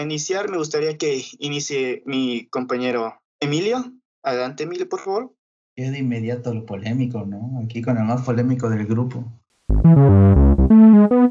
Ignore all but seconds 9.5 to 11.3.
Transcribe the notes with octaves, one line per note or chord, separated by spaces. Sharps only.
G#1
E3
C#3
G2
C#2
C2
A3
G#3
B3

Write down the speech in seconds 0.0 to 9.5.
iniciar, me gustaría que inicie mi compañero Emilio. Adelante, Emilio, por favor. Es de inmediato lo polémico, ¿no? Aquí con el más polémico del grupo.